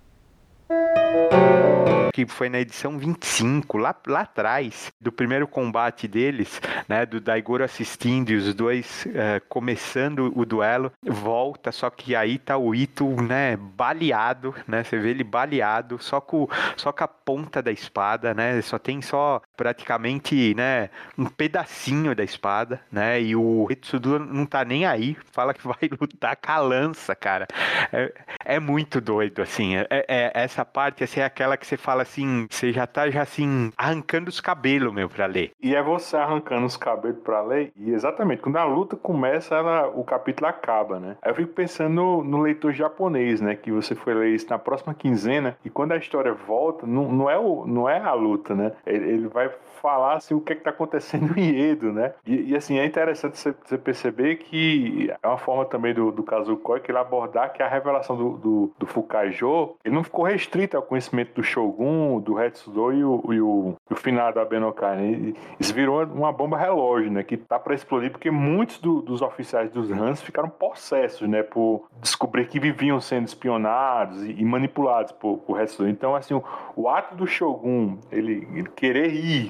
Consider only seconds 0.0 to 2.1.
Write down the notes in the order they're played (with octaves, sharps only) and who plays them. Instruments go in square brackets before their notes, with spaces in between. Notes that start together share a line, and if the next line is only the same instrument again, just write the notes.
[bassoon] E4
[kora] D#5
[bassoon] E3
[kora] C3 F#3 A3 [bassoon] G4
[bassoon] D3
[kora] E3 A3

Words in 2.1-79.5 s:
que foi na edição 25, lá, lá atrás, do primeiro combate deles, né, do Daigoro assistindo e os dois uh, começando o duelo, volta, só que aí tá o Ito, né, baleado, né, você vê ele baleado, só com, só com a ponta da espada, né, só tem só praticamente, né, um pedacinho da espada, né, e o Hitsudu não tá nem aí, fala que vai lutar com a lança, cara. É, é muito doido, assim, é, é, essa parte, assim, é aquela que você fala assim, você já tá, já assim, arrancando os cabelos, meu, pra ler. E é você arrancando os cabelos pra ler, e exatamente, quando a luta começa, ela, o capítulo acaba, né. Aí eu fico pensando no, no leitor japonês, né, que você foi ler isso na próxima quinzena, e quando a história volta, não, não, é, o, não é a luta, né, ele, ele vai falar assim, o que é está acontecendo no enredo, né? E, e, assim, é interessante você perceber que é uma forma também do, do Kazukoi que ele abordar que a revelação do, do, do Fukaijo, ele não ficou restrito ao conhecimento do Shogun, do Hetsudo e o, e o, o finado Abenokai, né? Isso virou uma bomba relógio, né? Que tá para explodir porque muitos do, dos oficiais dos Hans ficaram possessos, né? Por descobrir que viviam sendo espionados e, e manipulados por, por Hetsudo. Então, assim, o, o ato do Shogun, ele, ele querer ir,